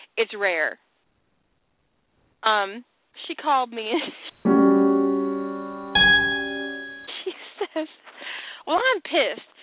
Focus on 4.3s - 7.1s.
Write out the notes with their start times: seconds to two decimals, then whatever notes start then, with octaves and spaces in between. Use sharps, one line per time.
4.45 G3 C#4 F#4
5.95 G#5